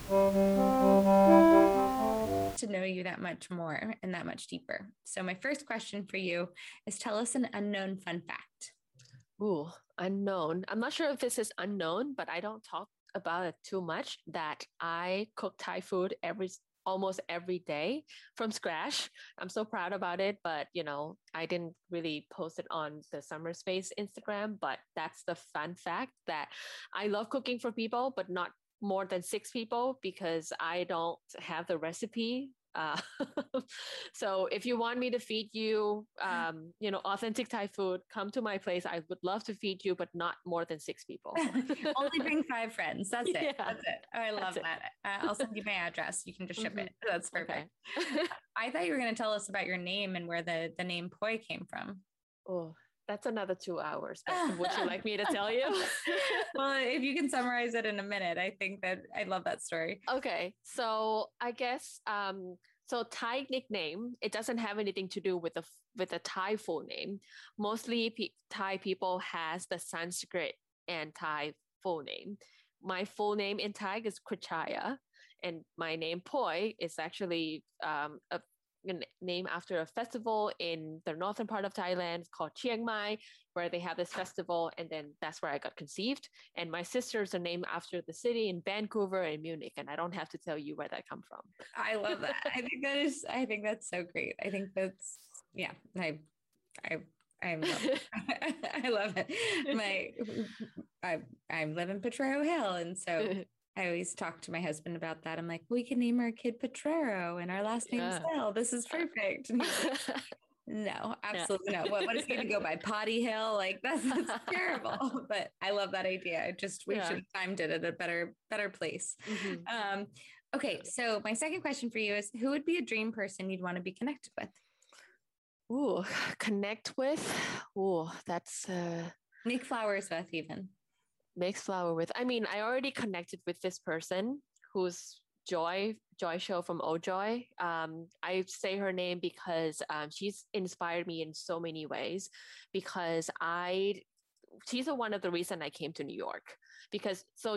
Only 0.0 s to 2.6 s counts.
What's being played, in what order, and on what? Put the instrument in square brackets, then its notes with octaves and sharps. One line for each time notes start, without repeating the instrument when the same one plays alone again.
[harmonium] G3
G3
C4
G3
G3
E4
G3
C4
A3
G2